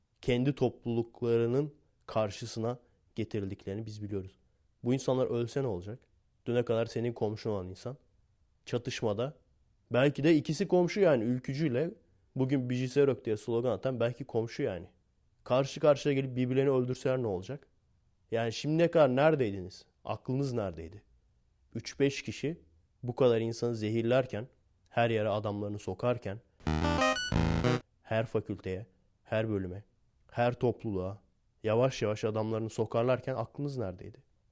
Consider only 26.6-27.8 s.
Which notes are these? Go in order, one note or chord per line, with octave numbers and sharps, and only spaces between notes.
D#2
E2 D4
C4 D#5
F#6
A1 E2
B2 D#3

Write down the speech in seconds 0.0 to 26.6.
kendi topluluklarının karşısına getirildiklerini biz biliyoruz. Bu insanlar ölse ne olacak? Düne kadar senin komşun olan insan. Çatışmada belki de ikisi komşu yani ülkücüyle bugün Bijiserök diye slogan atan belki komşu yani. Karşı karşıya gelip birbirlerini öldürseler ne olacak? Yani şimdiye kadar neredeydiniz? Aklınız neredeydi? 3-5 kişi bu kadar insanı zehirlerken, her yere adamlarını sokarken,